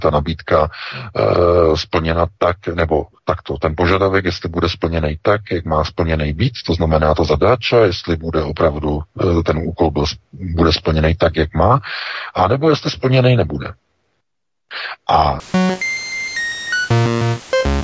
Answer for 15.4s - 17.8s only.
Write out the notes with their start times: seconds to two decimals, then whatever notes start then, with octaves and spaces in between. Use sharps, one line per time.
15.54 F#3
15.81 C7
16.36 A#6
16.72 F#6
16.90 A#2
17.53 C5
17.65 C#2